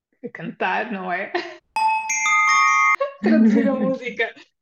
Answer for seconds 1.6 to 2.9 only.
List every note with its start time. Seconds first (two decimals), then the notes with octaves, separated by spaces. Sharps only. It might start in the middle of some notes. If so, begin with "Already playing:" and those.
1.76 A5
2.09 C7 D7
2.26 D#6
2.48 C#6 A#6 D7
2.68 C7